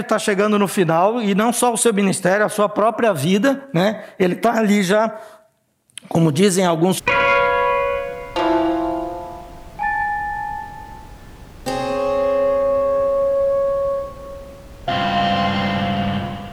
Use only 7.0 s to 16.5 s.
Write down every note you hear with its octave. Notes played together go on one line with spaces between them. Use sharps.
B4 C#5 F5
E3 F3
G#5 A5 A6
C4 G#4 C#5
C#2 G2 C4 F4 F5